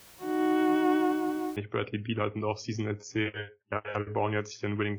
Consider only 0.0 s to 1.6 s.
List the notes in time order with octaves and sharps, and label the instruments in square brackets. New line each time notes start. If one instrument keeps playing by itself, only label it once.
[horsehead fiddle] D#4 F#4